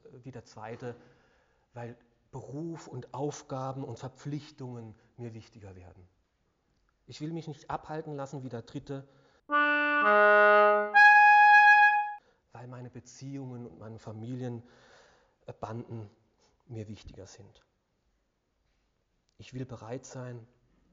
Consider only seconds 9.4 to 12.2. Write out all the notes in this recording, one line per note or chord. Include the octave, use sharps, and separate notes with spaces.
D4
G#3
G#5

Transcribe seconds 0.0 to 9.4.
wie der Zweite, weil Beruf und Aufgaben und Verpflichtungen mir wichtiger werden. Ich will mich nicht abhalten lassen wie der Dritte,